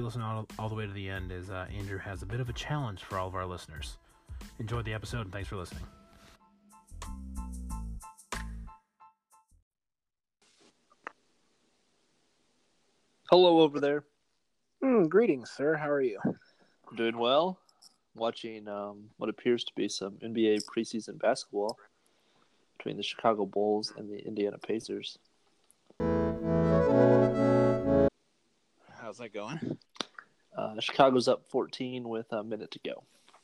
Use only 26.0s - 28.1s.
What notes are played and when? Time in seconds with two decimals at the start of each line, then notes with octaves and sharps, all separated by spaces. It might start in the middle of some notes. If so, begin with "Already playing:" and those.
Already playing: E2 E3 A3 E4
26.39 E2 E3 A3 E4
26.63 E5
26.71 C#5
26.79 B4
26.86 B2 A3 C#4 A4
26.98 B4
27.10 B4
27.21 E5
27.33 B2 A3 C#4 E5
27.80 E2 C#3 A3 C#4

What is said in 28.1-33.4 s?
How's that going? Uh, Chicago's up 14 with a minute to go.